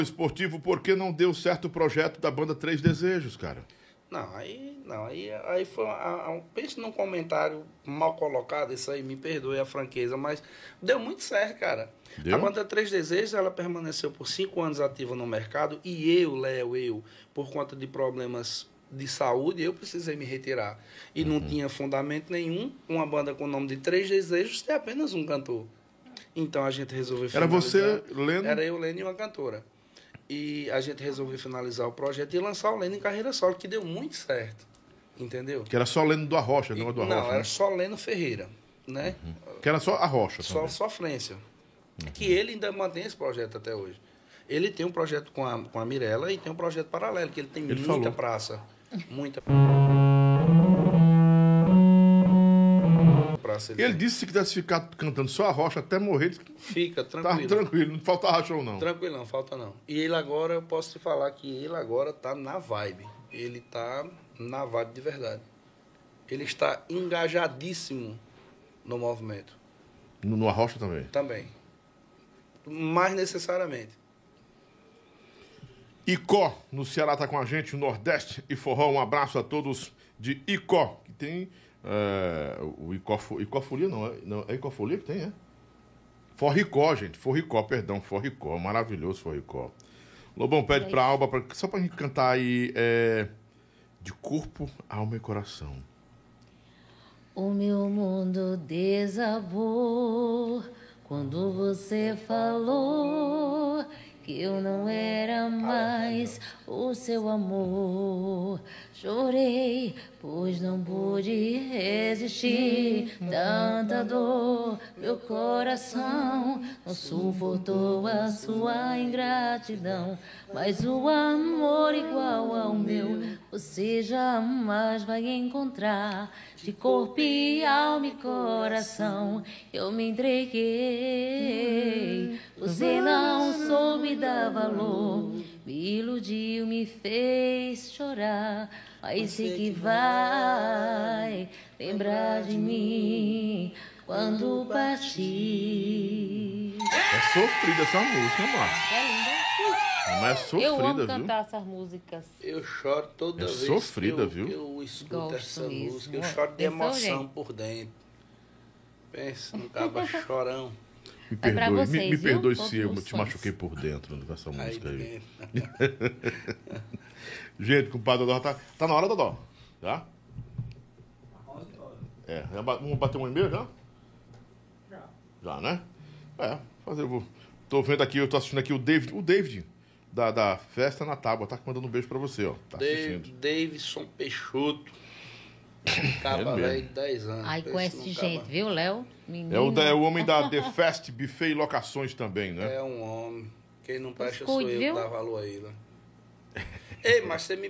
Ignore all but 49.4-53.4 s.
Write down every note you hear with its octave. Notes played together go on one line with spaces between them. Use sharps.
C#3
C#3
C#3
D#3
E3
F#3
D#3
F#3
E3
F#3
F#3
E3
E3
C#3
D#3